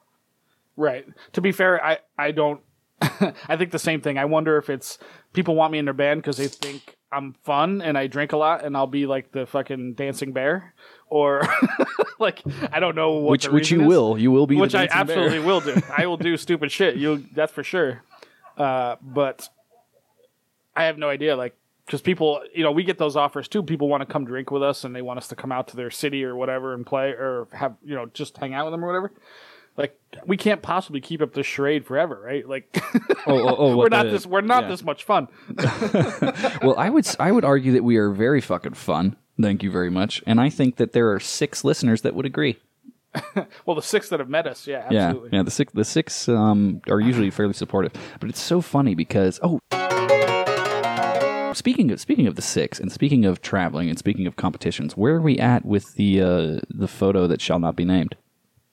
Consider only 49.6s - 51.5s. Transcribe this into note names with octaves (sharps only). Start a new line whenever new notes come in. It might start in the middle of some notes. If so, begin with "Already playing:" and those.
F#3 C#4 F#4
F#4 A#4
A#2
G#4 C#5
F#3
F#4 A#4
F#3 D#4 G#4
F#4
D#4 G#4
A#2
A#3 D#4
F#3
C#4
A#3
G#3 C#4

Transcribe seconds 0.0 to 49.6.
Right. To be fair, I I don't. I think the same thing. I wonder if it's people want me in their band because they think I'm fun and I drink a lot and I'll be like the fucking dancing bear, or like I don't know what which which you is. will you will be the which I dancing bear. absolutely will do. I will do stupid shit. You that's for sure. Uh, but I have no idea, like, because people, you know, we get those offers too. People want to come drink with us and they want us to come out to their city or whatever and play or have, you know, just hang out with them or whatever. Like, we can't possibly keep up this charade forever, right? Like, Oh, oh, oh, we're not the- this, we're not yeah. this much fun. well, I would I would argue that we are very fucking fun. Thank you very much. And I think that there are six listeners that would agree. Well, the six that have met us, yeah, Yeah, yeah. The six, the six um, are usually fairly supportive, but it's so funny because oh,